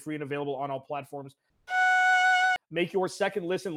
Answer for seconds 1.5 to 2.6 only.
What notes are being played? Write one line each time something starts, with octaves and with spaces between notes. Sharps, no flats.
F#5